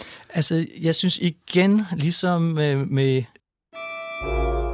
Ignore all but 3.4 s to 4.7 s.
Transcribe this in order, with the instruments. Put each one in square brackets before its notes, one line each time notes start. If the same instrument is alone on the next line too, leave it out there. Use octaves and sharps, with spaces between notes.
[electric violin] E5 D6
[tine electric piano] A1 F#4 A#4 [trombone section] C#3 [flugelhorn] F4